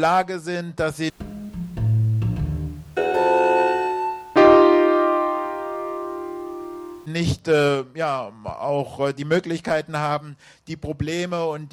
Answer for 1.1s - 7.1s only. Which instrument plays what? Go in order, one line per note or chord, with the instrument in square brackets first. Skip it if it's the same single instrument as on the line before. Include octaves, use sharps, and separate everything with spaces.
[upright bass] G#3
F3
A2
A#1
D#2 D3
[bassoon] E2 [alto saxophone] F#4
[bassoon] F2 [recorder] A5
[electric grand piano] D#4 F4 G4 D#5